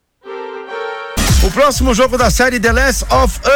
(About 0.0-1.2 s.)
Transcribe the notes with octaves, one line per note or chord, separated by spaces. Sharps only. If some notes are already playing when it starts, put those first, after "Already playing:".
C4 G4 A4 A#4 C5
A4 A#4 C#5 G5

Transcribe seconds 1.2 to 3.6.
O próximo jogo da série The Last of